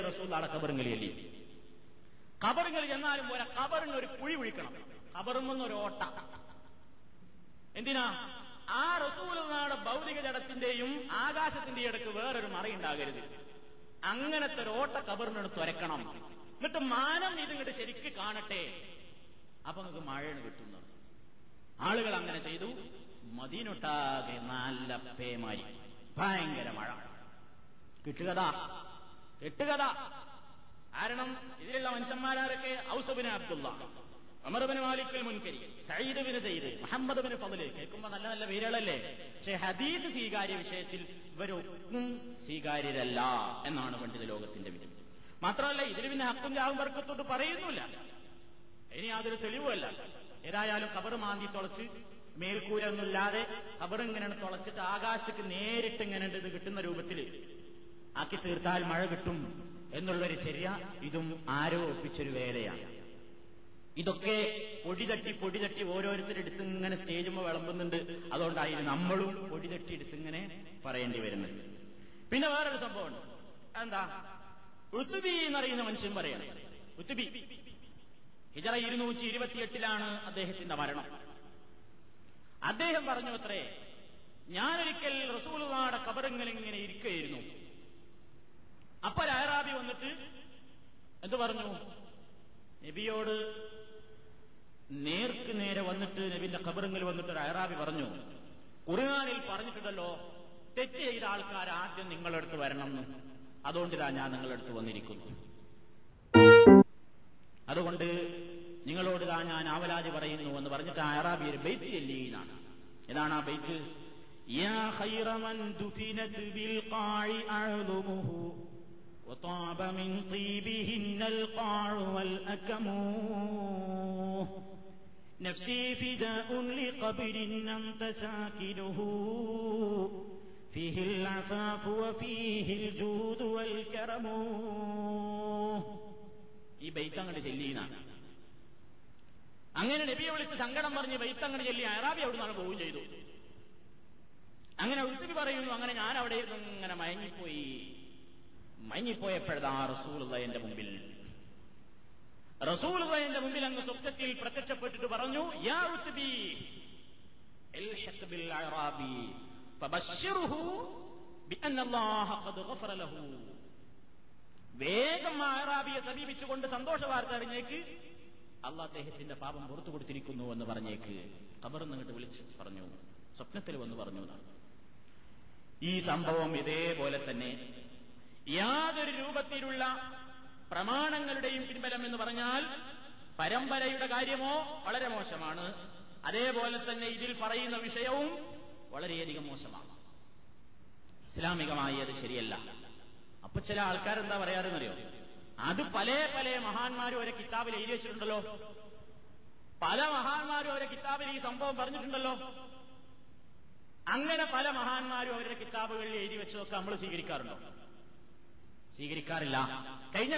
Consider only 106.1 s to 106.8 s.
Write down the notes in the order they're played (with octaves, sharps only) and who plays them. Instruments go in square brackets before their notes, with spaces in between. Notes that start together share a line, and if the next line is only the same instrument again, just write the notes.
[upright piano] A2 [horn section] A#4
[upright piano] G3 C4 G4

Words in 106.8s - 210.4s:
അതുകൊണ്ട് നിങ്ങളോട് താ ഞാൻ ആവലാതി പറയുന്നു എന്ന് പറഞ്ഞിട്ട് ആ അറാബി ഒരു ബൈത്ത് എല്ലിയിലാണ് ഏതാണ് ആ ബൈത്ത്? യാ ഖായി وطاب من طيبهن القاع والأكم نفسي فداء لقبر أنت ساكنه فيه العفاف وفيه الجود والكرم ഈ ബൈത്ത് അങ്ങോട്ട് ചെല്ലിയെന്നാണ് അങ്ങനെ നബിയെ വിളിച്ച് സങ്കടം പറഞ്ഞ് ബൈത്ത് അങ്ങോട്ട് ചെല്ലി അറാബി അവിടെ നിന്നാണ് പോവുകയും ചെയ്തു അങ്ങനെ ഒത്തിരി പറയുന്നു അങ്ങനെ ഞാൻ അവിടെ ഇരുന്ന് ഇങ്ങനെ മയങ്ങിപ്പോയി മഞ്ഞിപ്പോയപ്പോഴതാ റസൂലുള്ള എന്റെ മുമ്പിൽ. റസൂലുള്ള എന്റെ മുമ്പിൽ അങ്ങ് സ്വപ്നത്തിൽ പ്രത്യക്ഷപ്പെട്ടിട്ട് പറഞ്ഞു യാ വേഗം അറാബിയെ സമീപിച്ചുകൊണ്ട് സന്തോഷ വാർത്ത അറിഞ്ഞേക്ക്. അള്ള അദ്ദേഹത്തിന്റെ പാപം പുറത്തു കൊടുത്തിരിക്കുന്നു എന്ന് പറഞ്ഞേക്ക്. കബറിന്ന് വിളിച്ച് പറഞ്ഞു സ്വപ്നത്തിൽ വന്ന് പറഞ്ഞു ഈ സംഭവം ഇതേപോലെ തന്നെ യാതൊരു രൂപത്തിലുള്ള പ്രമാണങ്ങളുടെയും പിൻബലം എന്ന് പറഞ്ഞാൽ പരമ്പരയുടെ കാര്യമോ വളരെ മോശമാണ്. അതേപോലെ തന്നെ ഇതിൽ പറയുന്ന വിഷയവും വളരെയധികം മോശമാണ്. ഇസ്ലാമികമായി അത് ശരിയല്ല. അപ്പൊ ചില ആൾക്കാർ എന്താ പറയാറെന്നറിയോ? അത് പല പല മഹാന്മാരും ഒരു കിതാബിൽ എഴുതി വെച്ചിട്ടുണ്ടല്ലോ. പല മഹാന്മാരും ഒരു കിതാബിൽ ഈ സംഭവം പറഞ്ഞിട്ടുണ്ടല്ലോ. അങ്ങനെ പല മഹാന്മാരും അവരുടെ കിതാബുകളിൽ എഴുതി വെച്ചതൊക്കെ നമ്മൾ സ്വീകരിക്കാറുണ്ടോ? സ്വീകരിക്കാറില്ല. കഴിഞ്ഞ